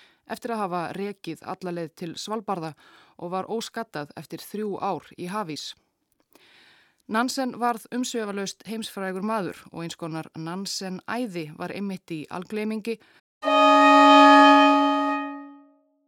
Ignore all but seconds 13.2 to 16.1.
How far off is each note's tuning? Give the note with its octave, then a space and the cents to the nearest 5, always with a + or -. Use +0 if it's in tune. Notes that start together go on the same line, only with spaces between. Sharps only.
C#4 +35 D#5 +0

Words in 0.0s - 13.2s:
eftir að hafa rekið allaleið til Svalbardha og var óskattað eftir þrjú ár í hafís. Nansen varð umsvefalaust heimsfrægur maður og eins konar Nansen æði var einmitt í algleimingi